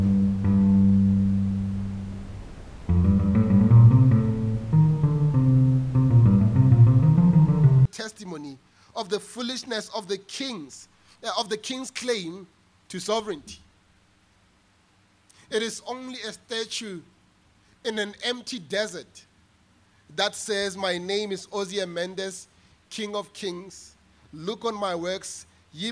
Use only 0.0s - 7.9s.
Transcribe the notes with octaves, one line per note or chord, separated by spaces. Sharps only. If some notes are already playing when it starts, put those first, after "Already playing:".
Already playing: G2
G2
F2
G2
G2
A2
G2
A2
A#2
C3
A2
D#3
D3
C3
C3
A#2
G2
A2
C3
A#2
C3
D#3
F3
D#3
D3
C3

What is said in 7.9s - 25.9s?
testimony of the foolishness of the kings, uh, of the king's claim to sovereignty. It is only a statue in an empty desert that says, My name is Ozymandias, King of Kings. Look on my works, ye